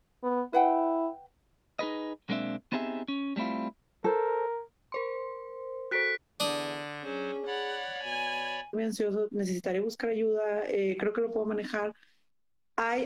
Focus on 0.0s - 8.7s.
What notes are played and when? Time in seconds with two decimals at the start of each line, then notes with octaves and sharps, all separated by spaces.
0.23 B3
0.53 E4 B4 F#5 G5
1.79 D#4 G#4 B4 D#5
2.29 B1 G#3 A#3 C4 D4 E5
2.72 B3 C4 D#4 G4 G#4 E5
3.08 C#4
3.36 G3 A3 C4 E4 F4
4.04 A4 A#4 C5
4.92 A#4 C5 C6
5.91 F#4 A4 C5 F#6 B6 D7
6.40 E2 D3 D4 D#6
7.04 F#3 C#4 G#4 C5
7.47 C#5 D5 F#5 B5
8.04 B2 G#5